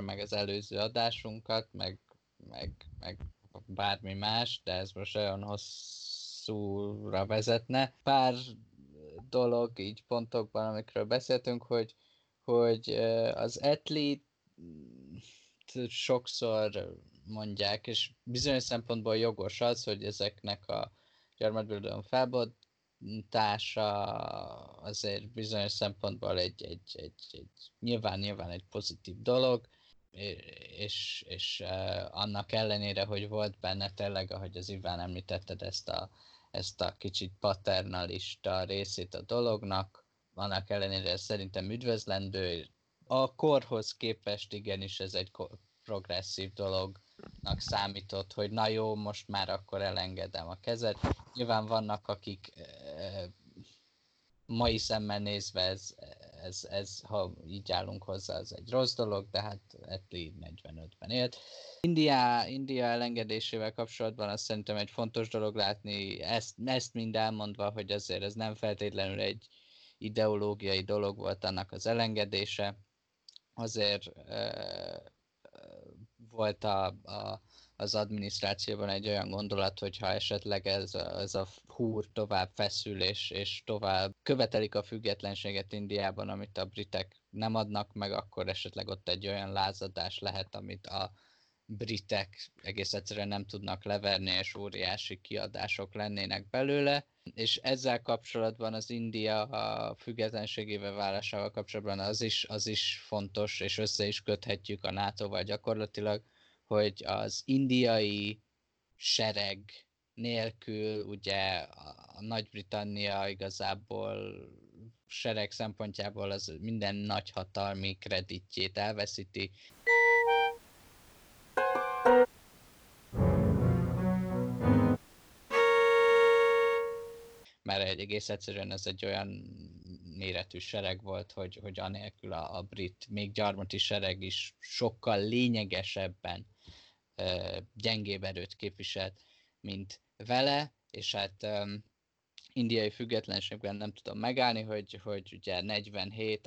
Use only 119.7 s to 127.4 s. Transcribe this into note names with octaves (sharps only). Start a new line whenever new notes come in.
A#4 A#5 B6
G5
C5 F#5 G#5
D6
B3 A#4 C5 F#5
F1 C2 F#2 A2 C#3 E3
B2 F3
F#3
B2
E2 G#2 D#3 G#3 B3 C4
A#4 C#5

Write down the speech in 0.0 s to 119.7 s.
meg az előző adásunkat, meg, meg, meg bármi más, de ez most olyan hosszúra vezetne. Pár dolog így pontokban, amikről beszéltünk, hogy, hogy az etlit sokszor mondják, és bizonyos szempontból jogos az, hogy ezeknek a gyarmatbirodalom felbontása azért bizonyos szempontból egy, egy, egy, egy nyilván, nyilván egy pozitív dolog, és, és annak ellenére, hogy volt benne tényleg, ahogy az Iván említetted, ezt a ezt a kicsit paternalista részét a dolognak, annak ellenére szerintem üdvözlendő. A korhoz képest igenis ez egy progresszív dolognak számított, hogy na jó, most már akkor elengedem a kezet. Nyilván vannak, akik e, mai szemmel nézve ez, ez, ez, ha így állunk hozzá, ez egy rossz dolog, de hát Etli 45-ben élt. India, India elengedésével kapcsolatban azt szerintem egy fontos dolog látni, ezt, ezt mind elmondva, hogy azért ez nem feltétlenül egy ideológiai dolog volt annak az elengedése, azért volt a, a, az adminisztrációban egy olyan gondolat, hogy ha esetleg ez, ez a húr tovább feszül, és, és tovább követelik a függetlenséget Indiában, amit a britek nem adnak meg, akkor esetleg ott egy olyan lázadás lehet, amit a britek egész egyszerűen nem tudnak leverni, és óriási kiadások lennének belőle. És ezzel kapcsolatban az India a függetlenségével válásával kapcsolatban az is, az is fontos, és össze is köthetjük a NATO-val gyakorlatilag, hogy az indiai sereg nélkül ugye a Nagy-Britannia igazából sereg szempontjából az minden nagyhatalmi kreditjét elveszíti,